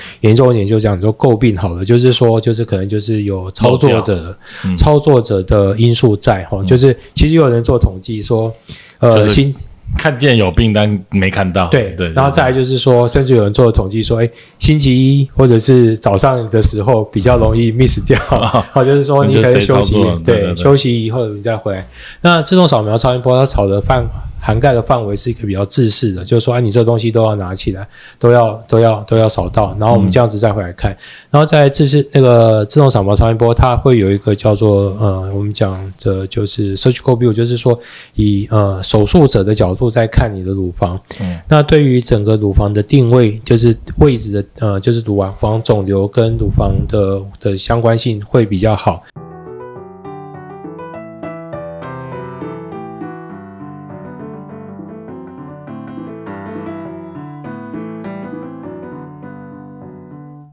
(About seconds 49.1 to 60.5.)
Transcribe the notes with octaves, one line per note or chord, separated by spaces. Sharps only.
E2 G4
F#4
B2 A4
B4
F#2 G4
D3 G4
F#2 F#4
G4
E3 A4
B4
A2 E5
E3 E5
E2 D5
C3 C5
F#2 B4
E3 A4
A2 G4
E3 F#4
G2
D3
F#2 D4
B3
D3 A3
G3
G2 A3
G3
E3
A3
F#2 C4
C4
D3
D4
A2 C4
C4
E3
A3
G2 G3
A3
E3
E4
F#2
D3
A2 B3
E3 A3
A2 G3
B3
E3
C4
F#2 D4
B3
D3
G2 B3
D3
F#2
D3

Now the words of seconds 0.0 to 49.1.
严重一点就讲说诟病好了，就是说就是可能就是有操作者、嗯。操作者的因素在哈、就是其实有人做统计说，呃，就是新 看见有病但没看到，对对，然后再来就是说，甚至有人做统计说，哎，星期一或者是早上的时候比较容易 miss 掉，哦，就是说你可以休息对对对休息以后你再回来。那自动扫描超音波它扫的范涵盖的范围是一个比较自式的，就是说，哎，你这东西都要拿起来，都要都要都要扫到，然后我们这样子再回来看，然后在自式那个自动扫描超音波，它会有一个叫做呃，我们讲的就是 surgical view，就是说 以呃手术者的角度在看你的乳房。嗯那对于整个乳房的定位，就是位置的呃，就是乳房肿瘤跟乳房的的相关性会比较好。